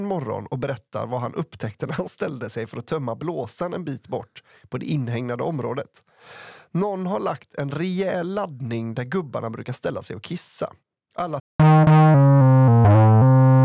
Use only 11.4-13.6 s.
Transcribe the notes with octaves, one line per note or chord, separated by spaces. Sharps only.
D#3
D#3
C#3
C3
A#2
G#2
A2
C3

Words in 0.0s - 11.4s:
en morgon och berättar vad han upptäckte när han ställde sig för att tömma blåsan en bit bort på det inhägnade området. Någon har lagt en rejäl laddning där gubbarna brukar ställa sig och kissa. Alla